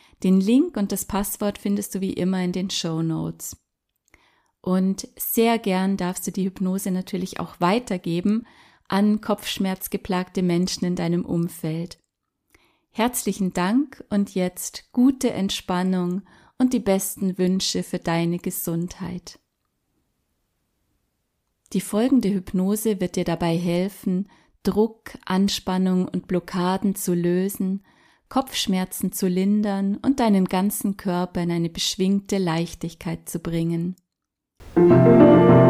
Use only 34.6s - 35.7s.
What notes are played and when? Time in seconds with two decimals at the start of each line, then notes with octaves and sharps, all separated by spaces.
34.77 F3
34.90 C3
35.05 A#3
35.20 D4
35.34 F3
35.49 C3